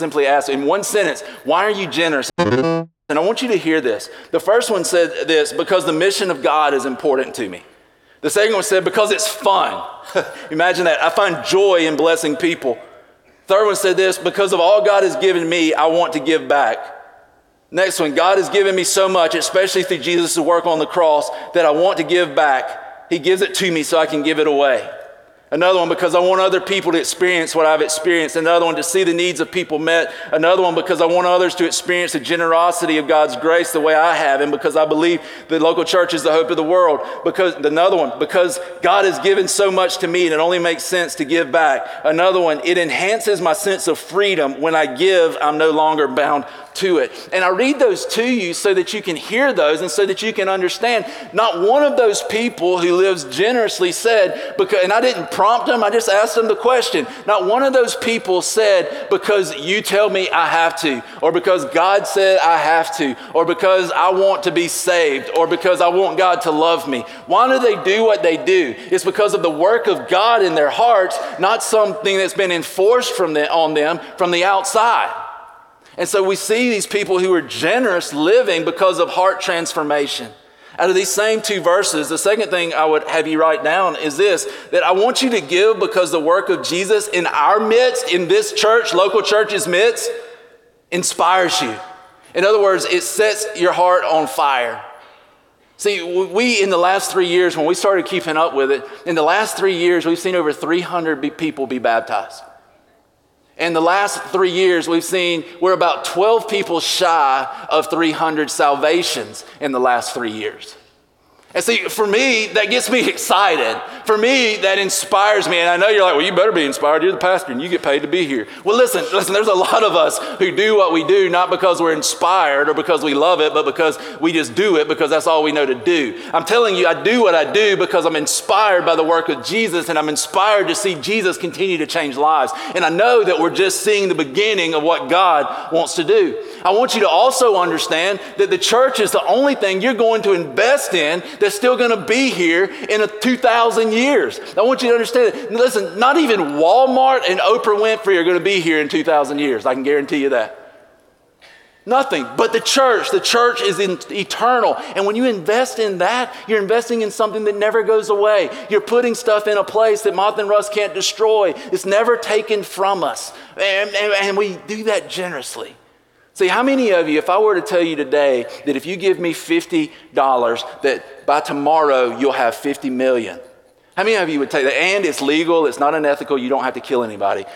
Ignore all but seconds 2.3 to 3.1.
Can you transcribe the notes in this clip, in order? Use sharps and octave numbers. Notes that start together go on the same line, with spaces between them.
F3
G#2
B2
C3
E3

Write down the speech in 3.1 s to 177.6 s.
And I want you to hear this. The first one said this, because the mission of God is important to me. The second one said, because it's fun. Imagine that. I find joy in blessing people. Third one said this because of all God has given me, I want to give back. Next one, God has given me so much, especially through Jesus' work on the cross, that I want to give back. He gives it to me so I can give it away. Another one because I want other people to experience what I've experienced. Another one to see the needs of people met. Another one because I want others to experience the generosity of God's grace the way I have, and because I believe the local church is the hope of the world. Because another one because God has given so much to me, and it only makes sense to give back. Another one, it enhances my sense of freedom. When I give, I'm no longer bound to it. And I read those to you so that you can hear those and so that you can understand. Not one of those people who lives generously said, because, and I didn't prompt them, I just asked them the question. Not one of those people said, because you tell me I have to, or because God said I have to, or because I want to be saved, or because I want God to love me. Why do they do what they do? It's because of the work of God in their hearts, not something that's been enforced from the, on them from the outside. And so we see these people who are generous living because of heart transformation. Out of these same two verses, the second thing I would have you write down is this that I want you to give because the work of Jesus in our midst, in this church, local church's midst, inspires you. In other words, it sets your heart on fire. See, we in the last three years, when we started keeping up with it, in the last three years, we've seen over 300 people be baptized. In the last three years, we've seen we're about 12 people shy of 300 salvations in the last three years. And see, for me, that gets me excited. For me, that inspires me. And I know you're like, well, you better be inspired. You're the pastor and you get paid to be here. Well, listen, listen, there's a lot of us who do what we do, not because we're inspired or because we love it, but because we just do it because that's all we know to do. I'm telling you, I do what I do because I'm inspired by the work of Jesus and I'm inspired to see Jesus continue to change lives. And I know that we're just seeing the beginning of what God wants to do. I want you to also understand that the church is the only thing you're going to invest in that's still going to be here in a 2,000 years. I want you to understand. Listen, not even Walmart and Oprah Winfrey are going to be here in 2,000 years. I can guarantee you that. Nothing but the church. The church is eternal. And when you invest in that, you're investing in something that never goes away. You're putting stuff in a place that moth and rust can't destroy. It's never taken from us. And, and, and we do that generously. See, how many of you, if I were to tell you today that if you give me $50, that by tomorrow you'll have 50 million? How many of you would take that? And it's legal, it's not unethical, you don't have to kill anybody.